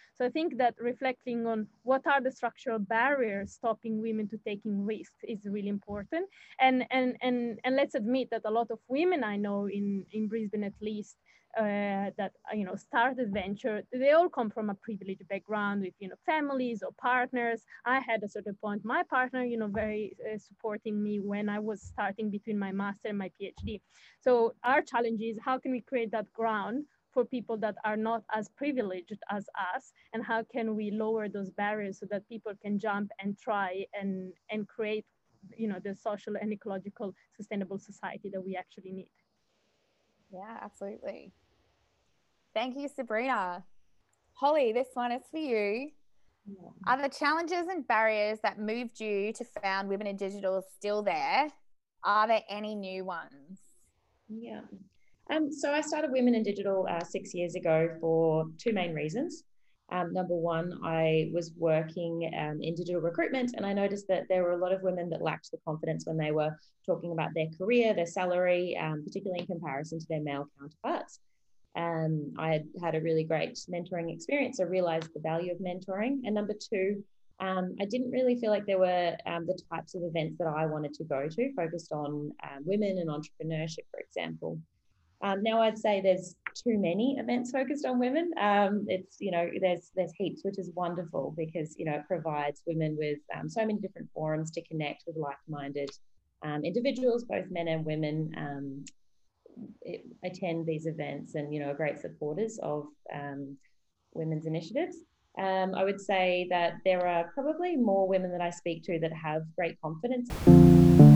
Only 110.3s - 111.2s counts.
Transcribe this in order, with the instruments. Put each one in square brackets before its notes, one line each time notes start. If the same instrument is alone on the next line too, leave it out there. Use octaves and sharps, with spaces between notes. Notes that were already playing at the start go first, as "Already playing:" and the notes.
[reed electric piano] F2 D3 F3 C4 F4
D3 A3